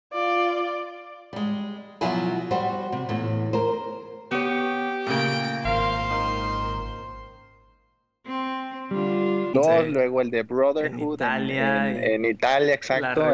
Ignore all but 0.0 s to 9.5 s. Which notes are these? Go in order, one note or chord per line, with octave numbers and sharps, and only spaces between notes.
F4 D5
G3 G#3
B2 F3 F#3 E4 G#5
G3 F#4 C5
C3
E2 A2
A#4 C5
B3 G4 C#5
A#2 C#3 A3 A#3 G5 D7
G#1 A#4 C5 F5 C6
D#3
C4
D3 G3 D4 F4